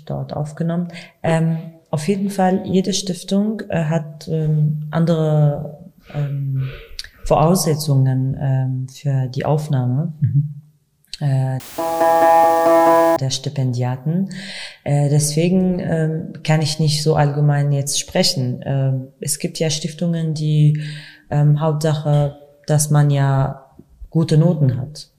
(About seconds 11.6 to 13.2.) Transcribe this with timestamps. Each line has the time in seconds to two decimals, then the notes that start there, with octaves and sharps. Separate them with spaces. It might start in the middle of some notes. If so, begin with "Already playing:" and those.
11.78 E3
12.00 E3
12.22 E3
12.43 E3
12.66 E3
12.86 E3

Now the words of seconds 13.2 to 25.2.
der Stipendiaten. Äh, deswegen ähm, kann ich nicht so allgemein jetzt sprechen. Ähm, es gibt ja Stiftungen, die ähm, Hauptsache, dass man ja gute Noten hat.